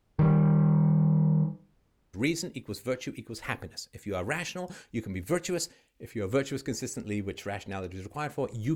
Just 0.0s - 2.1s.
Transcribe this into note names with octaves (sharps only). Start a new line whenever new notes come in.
D#3 G3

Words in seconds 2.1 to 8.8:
reason equals virtue equals happiness. If you are rational, you can be virtuous. If you are virtuous consistently, which rationality is required for, you